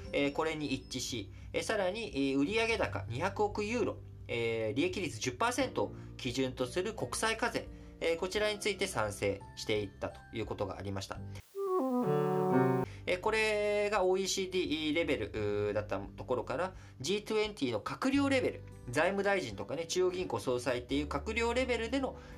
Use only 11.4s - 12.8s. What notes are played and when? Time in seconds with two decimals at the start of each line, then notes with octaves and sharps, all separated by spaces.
11.55 G4
11.67 F#4
11.79 C4
11.90 B3
12.03 D3 F#3
12.50 C3